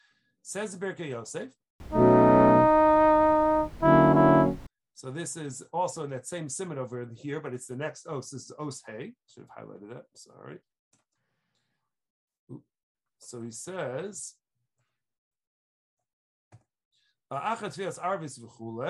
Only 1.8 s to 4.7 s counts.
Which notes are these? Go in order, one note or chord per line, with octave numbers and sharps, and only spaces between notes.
B2 F#3 A3 C#4 D#4
D3 F#3 A#3 C#4 E4
E4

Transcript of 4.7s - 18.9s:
So this is also in that same simon over here, but it's the next os. This is os hey. Should have highlighted that. Sorry. So he says, he says,